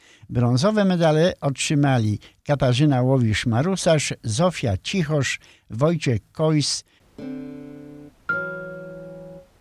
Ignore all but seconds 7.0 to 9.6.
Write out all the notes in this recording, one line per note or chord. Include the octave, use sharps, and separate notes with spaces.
D3 C4
E3 F#3 F6